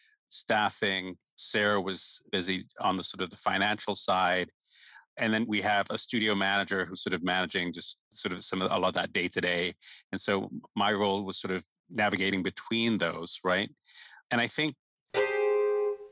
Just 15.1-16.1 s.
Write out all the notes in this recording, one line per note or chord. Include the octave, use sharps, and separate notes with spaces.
G4 G#4 A#4 C5